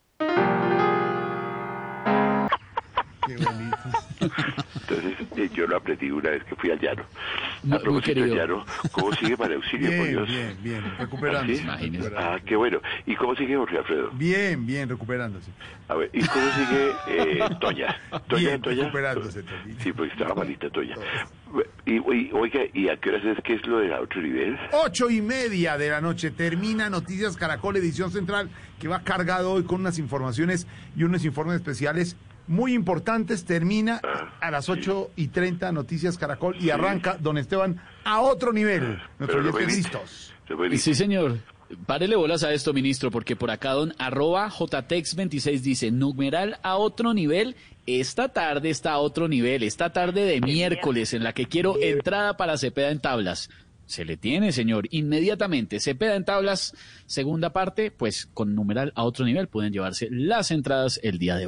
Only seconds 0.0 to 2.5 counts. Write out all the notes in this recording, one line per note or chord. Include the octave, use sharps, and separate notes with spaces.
D#4
F4
C2 A#2 F3 G4
F4
G4
G#4
C#2 C#3 G#3 C4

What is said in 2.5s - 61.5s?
Qué bonito. Entonces, eh, yo lo aprendí una vez que fui al llano. A propósito del llano, ¿cómo sigue María Auxilio, por Bien, Dios? bien, bien. ¿Ah, Recuperándose. sí? recuperándose. Ah, qué bueno. ¿Y cómo sigue Jorge Alfredo? Bien, bien, recuperándose. A ver, ¿y cómo sigue eh, Toña? ¿Toña, Bien, Toña? recuperándose, Toñita. Sí, porque estaba malita Toña. Y, y, oiga, ¿y a qué horas es que es lo de la otro nivel? Ocho y media de la noche termina Noticias Caracol, edición central, que va cargado hoy con unas informaciones y unos informes especiales muy importantes. Termina a las ocho y treinta Noticias Caracol y arranca, don Esteban, a otro nivel. Nuestros listos. Sí, señor. Párele bolas a esto, ministro, porque por acá don arroba jtex26 dice, numeral a otro nivel, esta tarde está a otro nivel, esta tarde de miércoles en la que quiero entrada para Cepeda en tablas. Se le tiene, señor, inmediatamente. Cepeda en tablas, segunda parte, pues con numeral a otro nivel pueden llevarse las entradas el día de